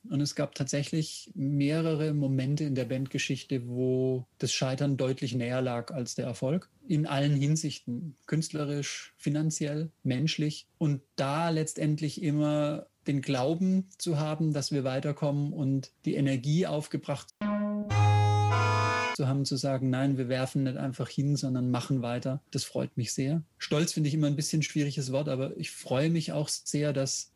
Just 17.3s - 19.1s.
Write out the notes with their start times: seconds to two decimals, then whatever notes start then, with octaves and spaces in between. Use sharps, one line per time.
17.41 G#3
17.90 G#2 G#4
18.51 A3 B3 F4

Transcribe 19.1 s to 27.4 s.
zu haben, zu sagen, nein, wir werfen nicht einfach hin, sondern machen weiter. Das freut mich sehr. Stolz finde ich immer ein bisschen schwieriges Wort, aber ich freue mich auch sehr, dass